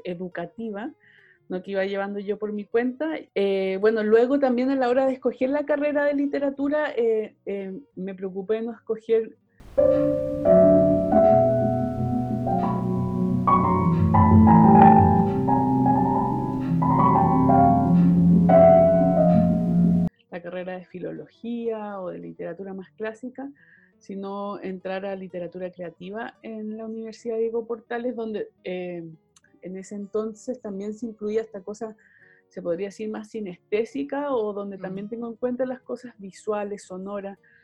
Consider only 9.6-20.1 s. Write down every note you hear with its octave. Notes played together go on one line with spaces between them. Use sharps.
D3 C5 D5
D3
D3
D3
F#3 D5 E5
D3
D3
D3
G#3 E5 F#5
B2
B2
G#3
B2
B2
B2
G#3
F#3 F5 G5
B2 B5 C#6
F#3
B2
F#3
B2
F#3 B5 C#6
F#3 A#5 C6
E3
A2
A2 A5 B5
A2
E3 G#5 A#5
G3 G5 A5
G#5
G3 G5 A5
A2
G3
C3
C3 G#5 A#5
C3
G3 G#5
G3 A5
A#5
C3 A5 B5
D#3
C3
E3
C3 A5 B5
A#5 C6
G3 B5 C#6
A#5 C6
E3 G5 A5
C3
G3 F5 G5
G3
F3
C#3
F3
G#3
C#3 E5 F#5
C#3
F3
C#3
F3 D#5 F5
A#2
G#3
F3
G#3